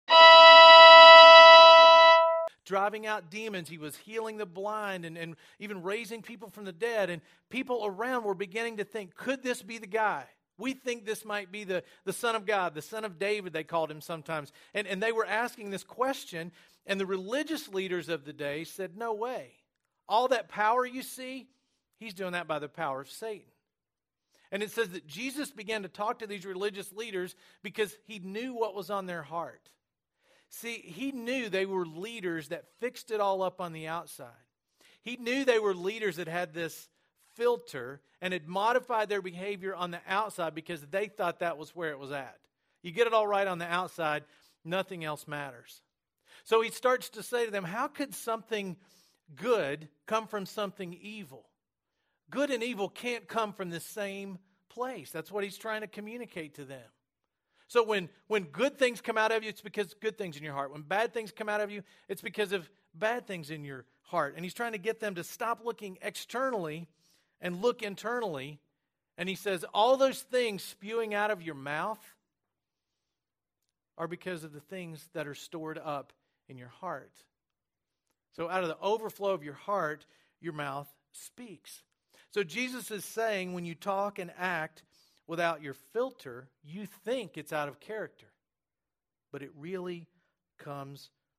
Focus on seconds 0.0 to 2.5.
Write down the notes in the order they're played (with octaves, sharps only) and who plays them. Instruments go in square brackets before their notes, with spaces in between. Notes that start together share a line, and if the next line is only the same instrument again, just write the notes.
[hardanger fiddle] E5 B5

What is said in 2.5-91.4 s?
driving out demons. He was healing the blind and, and even raising people from the dead. And people around were beginning to think, could this be the guy? We think this might be the, the Son of God, the Son of David, they called him sometimes. And, and they were asking this question, and the religious leaders of the day said, No way. All that power you see, he's doing that by the power of Satan. And it says that Jesus began to talk to these religious leaders because he knew what was on their heart. See, he knew they were leaders that fixed it all up on the outside. He knew they were leaders that had this filter and had modified their behavior on the outside because they thought that was where it was at. You get it all right on the outside, nothing else matters. So he starts to say to them, How could something good come from something evil? Good and evil can't come from the same place. That's what he's trying to communicate to them. So when, when good things come out of you, it's because good things in your heart. When bad things come out of you, it's because of bad things in your heart. And he's trying to get them to stop looking externally and look internally. And he says, All those things spewing out of your mouth are because of the things that are stored up in your heart. So, out of the overflow of your heart, your mouth speaks. So, Jesus is saying when you talk and act without your filter, you think it's out of character, but it really comes